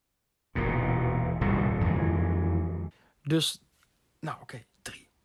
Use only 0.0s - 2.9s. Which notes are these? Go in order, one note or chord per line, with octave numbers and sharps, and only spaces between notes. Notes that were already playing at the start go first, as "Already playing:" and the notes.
E1 D#2 A#2
D#1 C2 G#2 B2
F2 D#3 E3 G#3